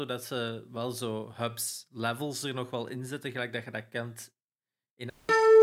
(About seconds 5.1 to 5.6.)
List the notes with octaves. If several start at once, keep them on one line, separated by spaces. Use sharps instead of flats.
A4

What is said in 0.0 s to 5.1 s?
doordat ze wel zo hubs, levels er nog wel in zitten, gelijk dat je dat kent in